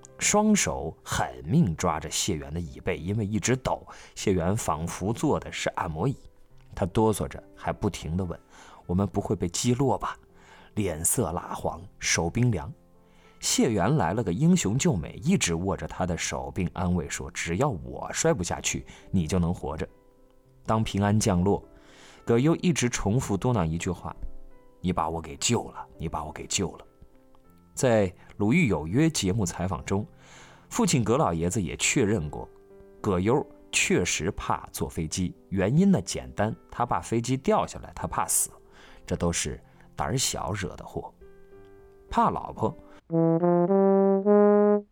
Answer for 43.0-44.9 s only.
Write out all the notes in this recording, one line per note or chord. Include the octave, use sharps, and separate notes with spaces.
E3
F3
G3
G#3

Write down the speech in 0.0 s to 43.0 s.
双手狠命抓着谢元的椅背，因为一直抖，谢元仿佛坐的是按摩椅。他哆嗦着，还不停地问：“我们不会被击落吧？”脸色蜡黄，手冰凉。谢元来了个英雄救美，一直握着他的手，并安慰说：“只要我摔不下去，你就能活着。”当平安降落，葛优一直重复嘟囔一句话：“你把我给救了，你把我给救了。”在《鲁豫有约》节目采访中，父亲葛老爷子也确认过，葛优确实怕坐飞机。原因呢简单，他怕飞机掉下来，他怕死，这都是胆小惹的祸。怕老婆，